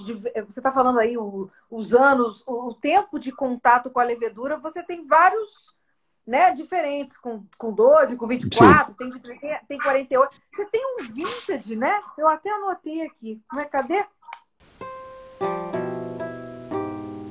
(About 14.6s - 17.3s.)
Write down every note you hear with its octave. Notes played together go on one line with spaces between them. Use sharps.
C5
F3 G3 G4
B2 F3 E4
E4
G#2 G4